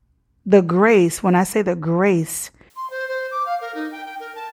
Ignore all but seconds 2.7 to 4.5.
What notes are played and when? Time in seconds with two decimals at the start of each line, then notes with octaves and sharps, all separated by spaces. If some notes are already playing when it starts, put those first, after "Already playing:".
2.76 C6
2.90 C5
3.08 C5
3.31 D6
3.46 F5
3.61 A#4
3.75 D#4
3.92 G5
4.06 G5
4.20 A#4
4.35 A5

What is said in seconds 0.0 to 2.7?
the grace, when I say the grace